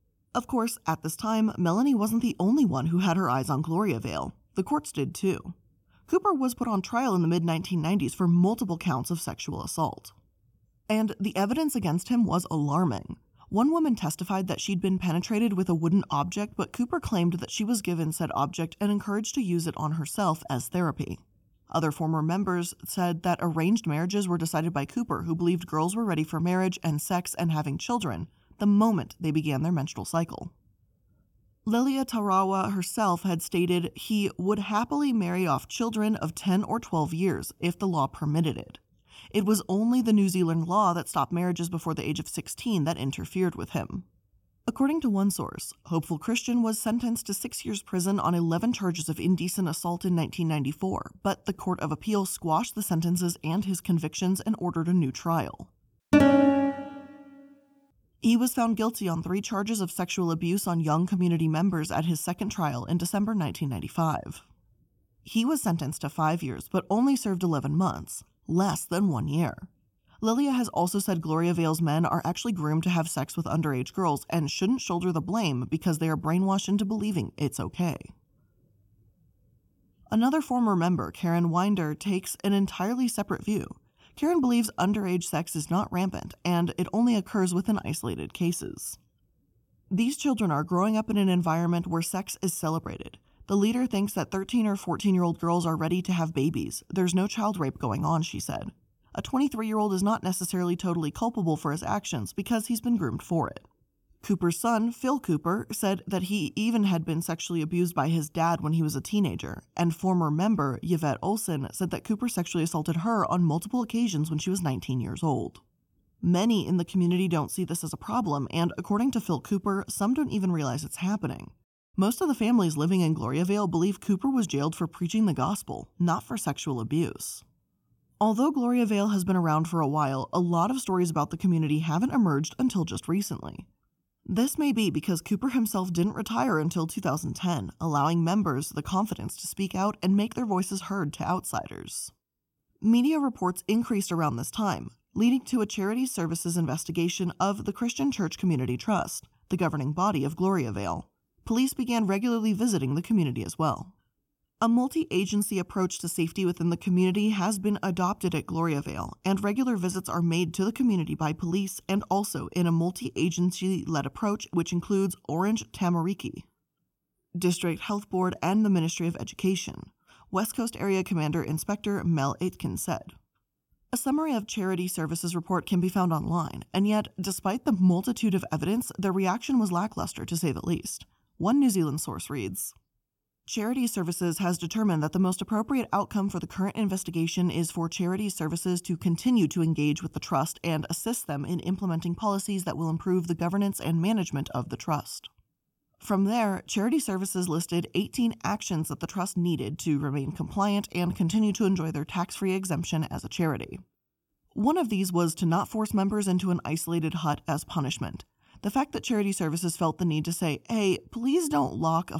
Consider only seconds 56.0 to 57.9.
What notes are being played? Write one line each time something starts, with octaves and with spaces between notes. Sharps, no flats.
D4
C#4